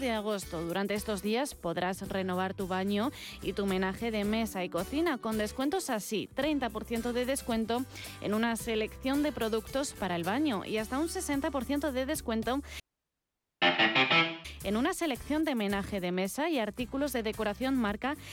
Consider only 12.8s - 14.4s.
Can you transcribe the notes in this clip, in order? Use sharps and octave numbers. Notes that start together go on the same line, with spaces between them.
F2
A2
C3
E3